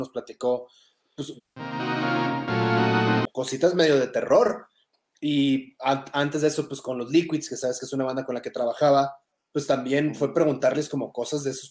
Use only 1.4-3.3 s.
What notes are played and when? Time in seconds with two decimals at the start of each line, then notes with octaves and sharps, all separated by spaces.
1.56 C3 D#3 A#3
1.79 D#4 F#4
1.97 D#4
2.02 C#4 F4
2.47 A#2 F#3 A3 C#4 F4
2.77 D#4 F#4
3.07 C4 D#4